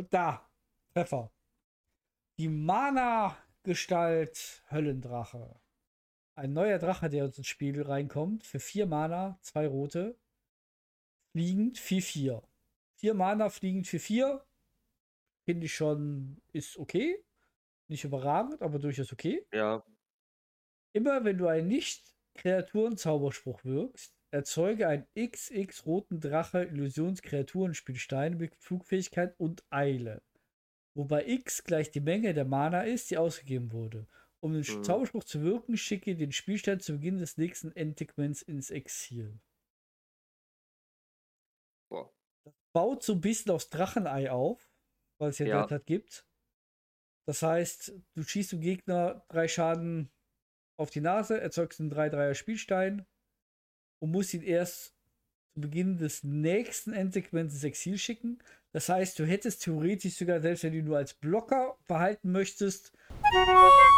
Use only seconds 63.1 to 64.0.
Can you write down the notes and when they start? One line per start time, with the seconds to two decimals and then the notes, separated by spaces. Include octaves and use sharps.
63.23 G#5
63.31 F#4 A#5
63.46 F#4
63.54 C#6
63.61 C#5
63.76 C5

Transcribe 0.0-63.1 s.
Da! Treffer. Die Mana-Gestalt Höllendrache. Ein neuer Drache, der uns ins Spiel reinkommt. Für vier Mana, zwei rote. Fliegend 4-4. Vier Mana fliegend 4-4. Finde ich schon, ist okay. Nicht überragend, aber durchaus okay. Ja, Immer wenn du einen Nicht-Kreaturen-Zauberspruch wirkst, erzeuge einen XX roten Drache Illusions-Kreaturenspielstein mit Flugfähigkeit und Eile. Wobei X gleich die Menge der Mana ist, die ausgegeben wurde. Um den Mhm. Zauberspruch zu wirken, schicke den Spielstein zu Beginn des nächsten Endtegments ins Exil. Boah. Das baut so ein bisschen aufs Drachenei auf, weil es ja, Ja. dort halt gibt. Das heißt, du schießt dem Gegner drei Schaden auf die Nase, erzeugst einen 3-3er Spielstein und musst ihn erst zu Beginn des nächsten Endsegments ins Exil schicken. Das heißt, du hättest theoretisch sogar, selbst wenn du nur als Blocker behalten möchtest,